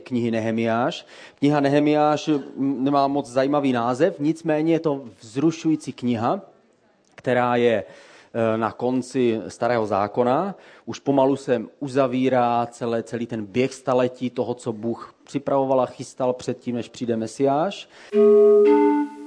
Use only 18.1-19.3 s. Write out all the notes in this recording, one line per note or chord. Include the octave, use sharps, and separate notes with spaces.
A3 G#4
D4